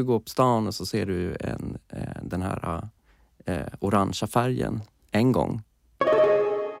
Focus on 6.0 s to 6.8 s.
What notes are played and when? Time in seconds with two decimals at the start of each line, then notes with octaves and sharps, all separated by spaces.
6.01 C#5
6.07 D#5
6.12 A4
6.18 D#5
6.24 G#4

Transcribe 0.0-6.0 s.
går på stan och så ser du en, eh, den här eh, orangea färgen en gång